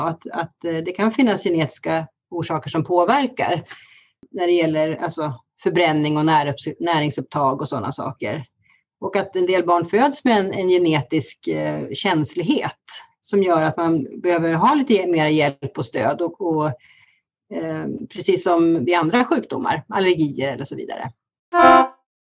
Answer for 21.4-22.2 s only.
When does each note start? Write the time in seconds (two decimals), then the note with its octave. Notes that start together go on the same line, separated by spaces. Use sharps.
21.53 F4
21.58 E4
21.62 C4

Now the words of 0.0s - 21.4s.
och att, att eh, det kan finnas genetiska orsaker som påverkar när det gäller alltså, förbränning och näringsupptag och sådana saker. Och att en del barn föds med en, en genetisk eh, känslighet som gör att man behöver ha lite mer hjälp och stöd och, och eh, precis som vid andra sjukdomar, allergier eller så vidare.